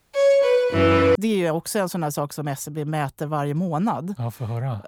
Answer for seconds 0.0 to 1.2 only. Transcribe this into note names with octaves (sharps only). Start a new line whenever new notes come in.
C#5
B4
F#2 E3 B4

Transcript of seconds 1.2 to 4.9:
Det är ju också en sån här sak som SCB mäter varje månad. Ja, får höra.